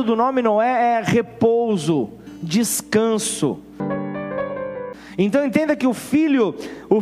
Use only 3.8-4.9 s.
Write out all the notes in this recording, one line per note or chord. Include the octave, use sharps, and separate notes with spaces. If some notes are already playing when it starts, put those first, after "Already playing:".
Already playing: D3 G3 A#3 D4 B4
C#5
D5
C5
C#5
C#5
C5
B4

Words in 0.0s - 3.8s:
do nome Noé é repouso, descanso.